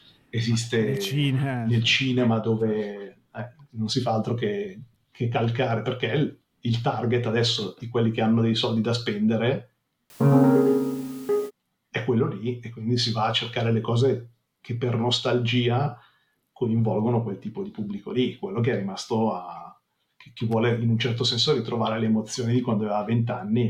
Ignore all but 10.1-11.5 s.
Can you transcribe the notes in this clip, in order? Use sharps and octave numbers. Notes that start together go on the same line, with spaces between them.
C#3 A#3
C4
A#4
G#4
G#4
G#4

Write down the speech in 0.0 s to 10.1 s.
esiste nel cinema, nel cinema dove eh, non si fa altro che, che calcare, perché il, target adesso di quelli che hanno dei soldi da spendere